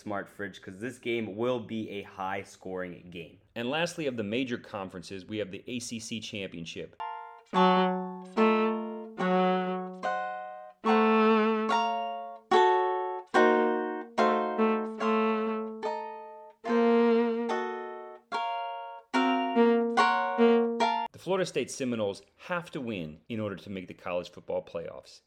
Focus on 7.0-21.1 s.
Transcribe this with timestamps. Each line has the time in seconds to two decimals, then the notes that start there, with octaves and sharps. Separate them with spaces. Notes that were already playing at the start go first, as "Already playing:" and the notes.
Already playing: A#4 F5 A5 C6
7.54 F#3 C#5 A5 C#6
8.37 A3 F4 A#4 D#5
9.20 F#3 F#4 A4 C#5 F#5
10.03 C5 D#5 F#5
10.85 A3 C5 F#5 A#5 C#6
11.69 C#5 F5 A#5
12.51 F#4 A4 C#5 A5
13.34 A#3 D#4 F#4 C5
14.18 A3 D#4 F#4 C5 F5
14.58 A3
15.00 A3 C#5 F5 C6 D#6
15.83 A4 D#5 A#5
16.65 A#3 F4 A4 C5
17.49 F#4 A4 D#5 A5
18.32 A#4 C#5 F5
19.14 C4 F#4 A#4 F5
19.56 A#3
19.97 A#4 C#5 F#5 C6
20.38 A#3
20.80 A#4 F5 A5